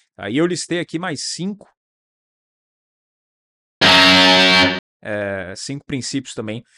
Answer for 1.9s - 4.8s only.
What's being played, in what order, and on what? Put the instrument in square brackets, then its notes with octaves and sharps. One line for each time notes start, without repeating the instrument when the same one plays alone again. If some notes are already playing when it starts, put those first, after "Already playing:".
[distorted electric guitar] F#2 F#3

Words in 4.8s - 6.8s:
é, cinco princípios também